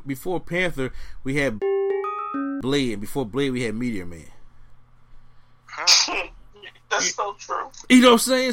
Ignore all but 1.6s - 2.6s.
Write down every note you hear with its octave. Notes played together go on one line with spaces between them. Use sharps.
G4
G#4
D#6
E6
C#4